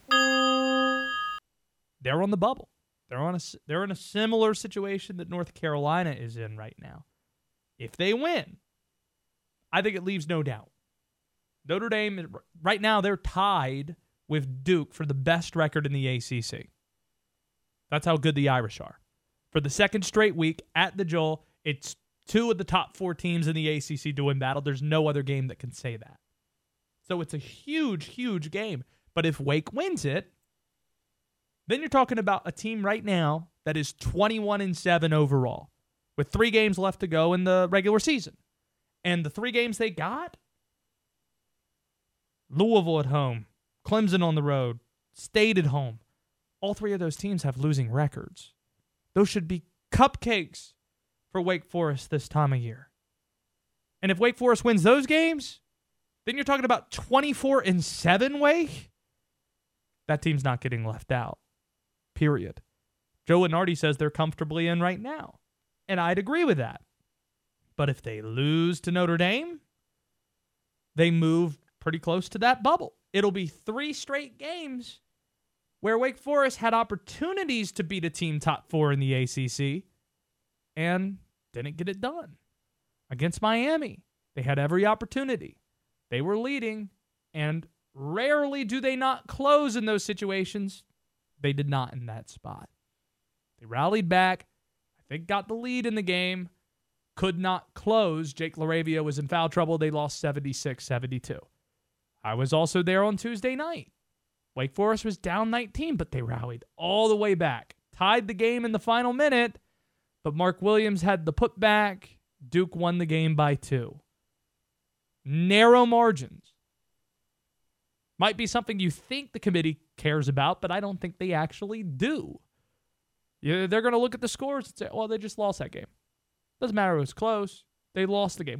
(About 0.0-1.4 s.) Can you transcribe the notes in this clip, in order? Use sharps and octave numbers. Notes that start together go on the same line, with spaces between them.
C4 D#6 G#6 G7